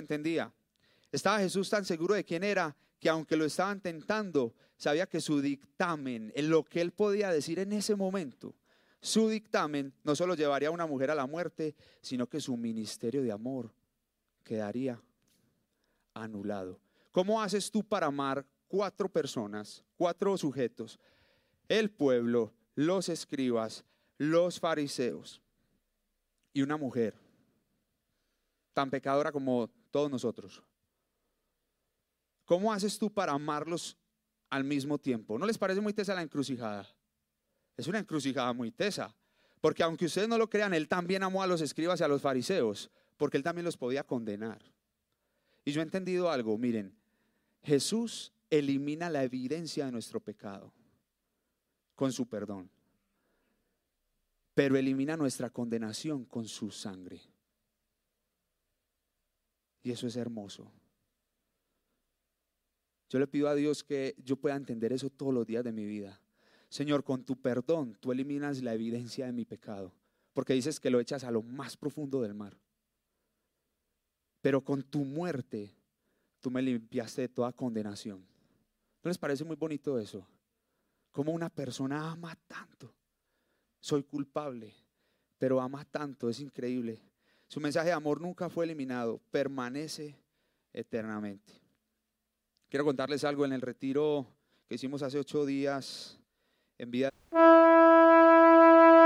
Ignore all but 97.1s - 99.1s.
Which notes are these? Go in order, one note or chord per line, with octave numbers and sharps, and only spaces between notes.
E4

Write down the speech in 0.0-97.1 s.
entendía. Estaba Jesús tan seguro de quién era que aunque lo estaban tentando, sabía que su dictamen, en lo que él podía decir en ese momento, su dictamen no solo llevaría a una mujer a la muerte, sino que su ministerio de amor quedaría anulado. ¿Cómo haces tú para amar cuatro personas, cuatro sujetos? El pueblo, los escribas, los fariseos y una mujer tan pecadora como todos nosotros. ¿Cómo haces tú para amarlos al mismo tiempo? ¿No les parece muy tesa la encrucijada? Es una encrucijada muy tesa. Porque aunque ustedes no lo crean, él también amó a los escribas y a los fariseos, porque él también los podía condenar. Y yo he entendido algo, miren, Jesús elimina la evidencia de nuestro pecado con su perdón, pero elimina nuestra condenación con su sangre. Y eso es hermoso. Yo le pido a Dios que yo pueda entender eso todos los días de mi vida. Señor, con tu perdón tú eliminas la evidencia de mi pecado, porque dices que lo echas a lo más profundo del mar. Pero con tu muerte tú me limpiaste de toda condenación. ¿No les parece muy bonito eso? Como una persona ama tanto. Soy culpable, pero ama tanto, es increíble. Su mensaje de amor nunca fue eliminado, permanece eternamente. Quiero contarles algo en el retiro que hicimos hace ocho días en vida